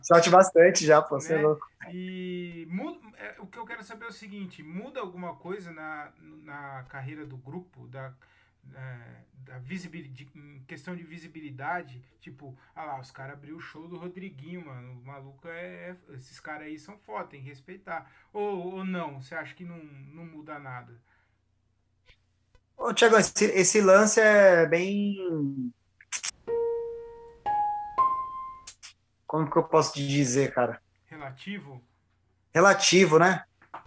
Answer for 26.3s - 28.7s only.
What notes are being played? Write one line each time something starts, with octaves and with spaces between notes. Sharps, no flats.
A#4
G#5
C6